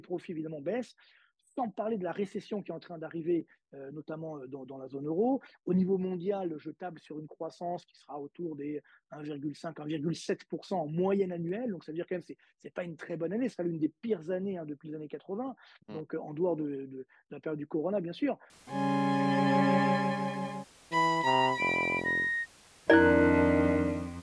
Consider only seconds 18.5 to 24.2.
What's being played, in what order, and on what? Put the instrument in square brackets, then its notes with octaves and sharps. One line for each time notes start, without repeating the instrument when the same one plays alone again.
[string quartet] C#3 G3 C#4 G#5 C6
[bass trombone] E3 [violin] B5
[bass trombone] C3 [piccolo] A#5 [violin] B5
[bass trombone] F1 [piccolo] D7
[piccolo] A#6
[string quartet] F2 [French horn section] D#3 D4 [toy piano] E4 D5 [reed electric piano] A#4 F#6